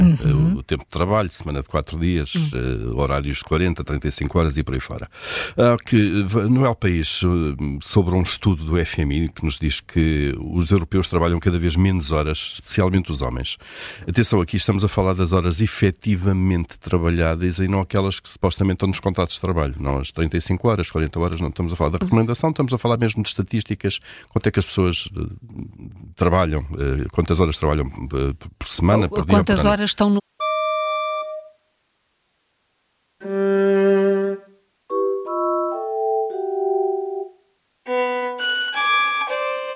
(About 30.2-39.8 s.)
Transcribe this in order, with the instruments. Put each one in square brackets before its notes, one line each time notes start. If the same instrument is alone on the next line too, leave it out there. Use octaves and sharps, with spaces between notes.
[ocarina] D#5 [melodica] D6
[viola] G3
[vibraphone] E4 G4 B4 C#6
F4 D#5 B5 C#6 E6
A4 E5 G5
F#4 G4 E5 F#5 G5
[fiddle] B3
F#6
G#5 D6
C5 D5